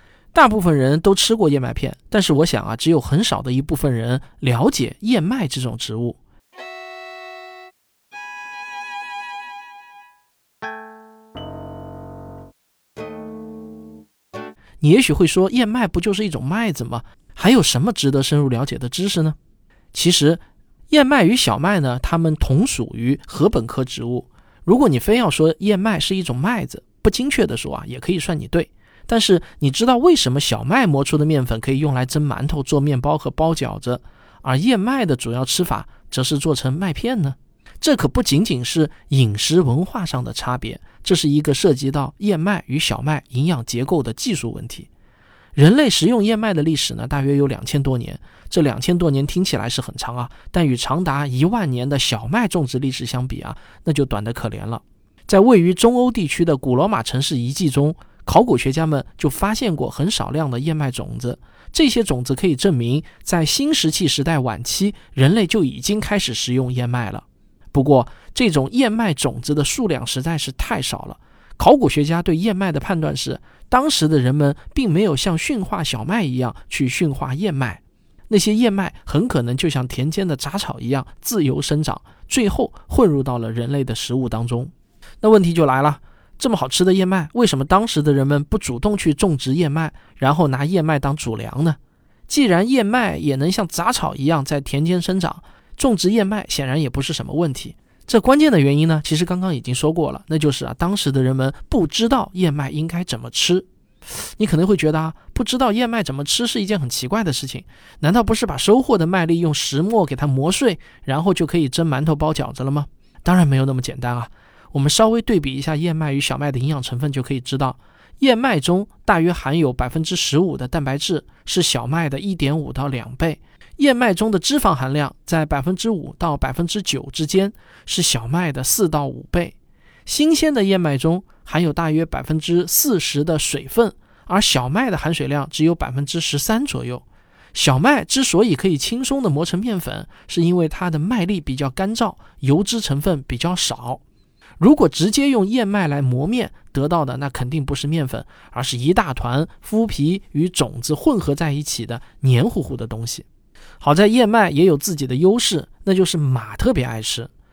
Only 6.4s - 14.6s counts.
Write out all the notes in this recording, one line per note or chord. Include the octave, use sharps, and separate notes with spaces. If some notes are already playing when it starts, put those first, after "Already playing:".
F#4 E5
G#5 B5
A3 G5 G#5
F#1 D#4 F#7
D#2 A3 D#5
A3 D4 F#4